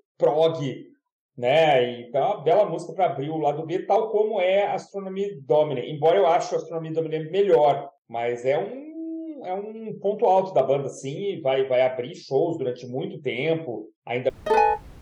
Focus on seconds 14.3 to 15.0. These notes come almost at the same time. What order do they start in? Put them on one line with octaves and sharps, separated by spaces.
D#5 A4 B4 G#5